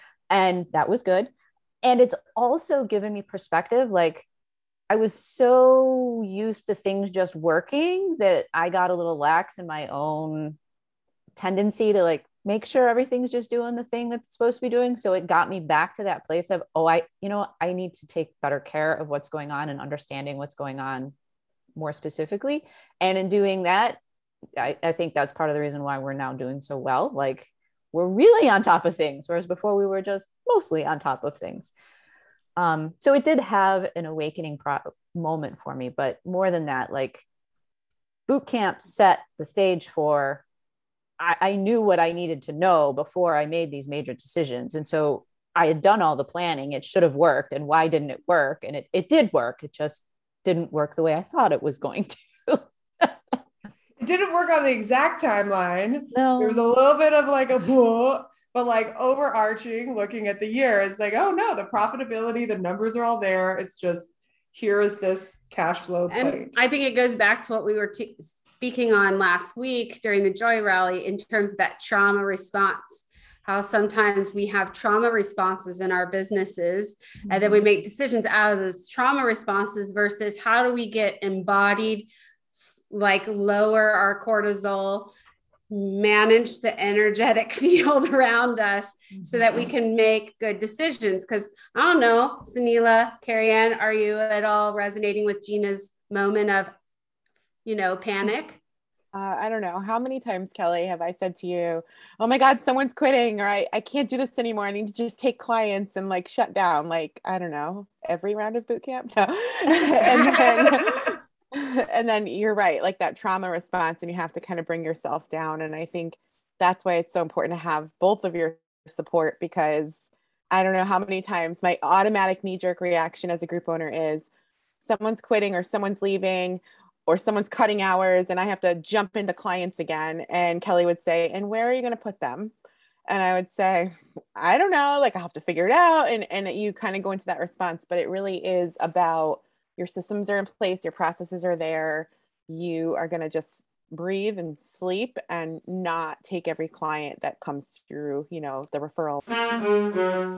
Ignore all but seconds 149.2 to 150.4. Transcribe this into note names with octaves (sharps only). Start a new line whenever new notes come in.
A#3
G#3
F#3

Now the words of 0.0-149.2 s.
And that was good. And it's also given me perspective. Like, I was so used to things just working that I got a little lax in my own tendency to like make sure everything's just doing the thing that's supposed to be doing. So it got me back to that place of, oh, I, you know, I need to take better care of what's going on and understanding what's going on more specifically. And in doing that, I, I think that's part of the reason why we're now doing so well. Like we're really on top of things, whereas before we were just mostly on top of things. Um, so it did have an awakening pro- moment for me, but more than that, like boot camp set the stage for I, I knew what I needed to know before I made these major decisions. And so I had done all the planning. It should have worked. And why didn't it work? And it, it did work. It just didn't work the way I thought it was going to. it didn't work on the exact timeline. No. There was a little bit of like a whoa, but like overarching, looking at the year, it's like, oh no, the profitability, the numbers are all there. It's just here is this cash flow and I think it goes back to what we were t- speaking on last week during the Joy Rally in terms of that trauma response how sometimes we have trauma responses in our businesses mm-hmm. and then we mm-hmm. make decisions out of those trauma responses versus how do we get embodied like lower our cortisol manage the energetic field around us mm-hmm. so that we can make good decisions because i don't know Sunila, Carrie Ann, are you at all resonating with gina's moment of you know panic uh, I don't know how many times, Kelly, have I said to you, "Oh my God, someone's quitting," or "I I can't do this anymore. I need to just take clients and like shut down." Like I don't know, every round of boot camp. No. and then, and then you're right, like that trauma response, and you have to kind of bring yourself down. And I think that's why it's so important to have both of your support because I don't know how many times my automatic knee jerk reaction as a group owner is someone's quitting or someone's leaving or someone's cutting hours and I have to jump into clients again. And Kelly would say, And where are you going to put them? And I would say, I don't know, like I have to figure it out. And, and you kind of go into that response, but it really is about your systems are in place, your processes are there. You are going to just breathe and sleep and not take every client that comes through, you know, the referral